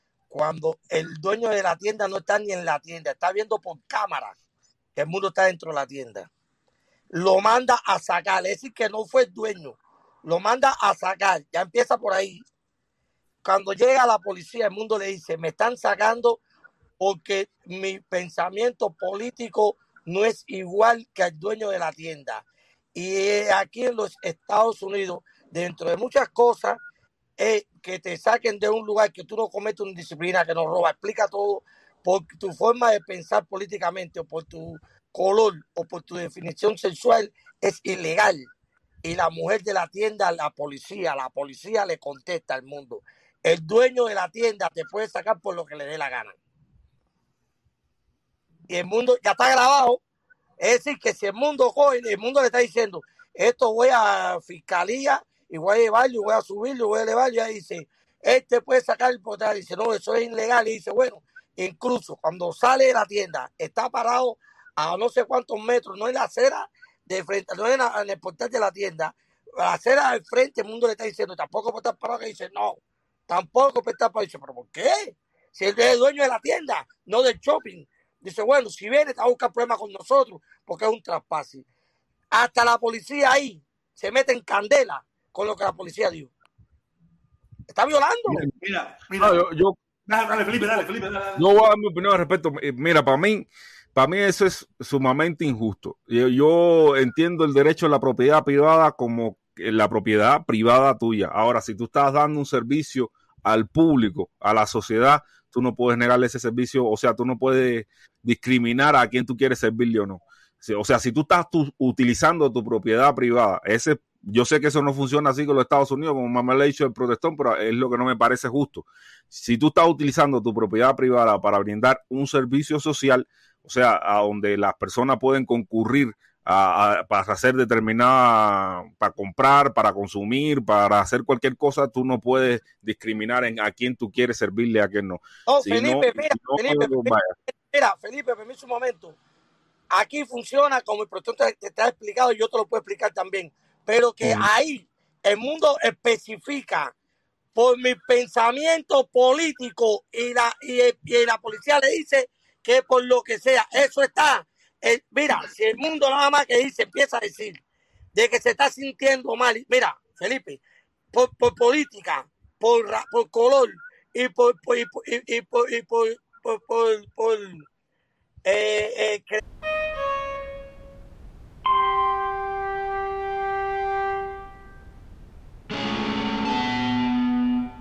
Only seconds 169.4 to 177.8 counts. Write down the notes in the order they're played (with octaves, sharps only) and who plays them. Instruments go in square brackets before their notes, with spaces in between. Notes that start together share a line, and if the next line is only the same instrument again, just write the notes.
[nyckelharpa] D#5
C#5
[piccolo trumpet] G4 [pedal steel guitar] C6
[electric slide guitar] G#3 A3 C#4 G#4
B3 A5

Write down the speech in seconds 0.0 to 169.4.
cuando el dueño de la tienda no está ni en la tienda, está viendo por cámara que el mundo está dentro de la tienda. Lo manda a sacar, es decir, que no fue el dueño, lo manda a sacar, ya empieza por ahí. Cuando llega la policía, el mundo le dice, me están sacando porque mi pensamiento político no es igual que el dueño de la tienda. Y aquí en los Estados Unidos, dentro de muchas cosas, es que te saquen de un lugar que tú no cometes una disciplina, que no roba, explica todo por tu forma de pensar políticamente o por tu color o por tu definición sexual, es ilegal. Y la mujer de la tienda, la policía, la policía le contesta al mundo. El dueño de la tienda te puede sacar por lo que le dé la gana. Y el mundo ya está grabado. Es decir, que si el mundo coge, el mundo le está diciendo, esto voy a fiscalía y voy a llevarlo, voy a subirlo, voy a elevarlo, y ahí dice, este puede sacar el portal, dice, no, eso es ilegal, y dice, bueno, incluso cuando sale de la tienda, está parado a no sé cuántos metros, no en la acera de frente, no en, la- en el portal de la tienda, la acera del frente, el mundo le está diciendo, tampoco puede estar parado, que dice, no, tampoco puede estar parado, dice, pero ¿por qué? Si él es el dueño de la tienda, no del shopping. Dice, bueno, si viene, te va a buscar problemas con nosotros, porque es un traspase. Hasta la policía ahí se mete en candela con lo que la policía dio. Está violando. Mira, mira. No, yo, yo, Dale, dale, Felipe, dale, Felipe, dale. dale. yo voy a dar mi opinión al respecto. Eh, Mira, para mí, para mí eso es sumamente injusto. Yo, entiendo el derecho a la propiedad privada como la propiedad privada tuya. Ahora, si tú estás dando un servicio al público, a la sociedad, tú no puedes negarle ese servicio, o sea, tú no puedes discriminar a quien tú quieres servirle o no. O sea, si tú estás utilizando tu propiedad privada, ese, yo sé que eso no funciona así con los Estados Unidos, como mamá le ha dicho el protestón, pero es lo que no me parece justo. Si tú estás utilizando tu propiedad privada para brindar un servicio social, o sea, a donde las personas pueden concurrir a, a- para hacer determinada, para comprar, para consumir, para hacer cualquier cosa, tú no puedes discriminar en a quién tú quieres servirle, a quién no. Si Felipe, no- mira, si no, Felipe, mira, Felipe, permiso un momento. Aquí funciona como el protector te, te está explicado y yo te lo puedo explicar también. Pero que ahí el mundo especifica por mi pensamiento político y la, y la policía le dice que por lo que sea, eso está. eh, mira, si el mundo nada más que dice, empieza a decir de que se está sintiendo mal, mira, Felipe, por, por política, por, por color y por, por- y por, y- por, y por, eh, eh,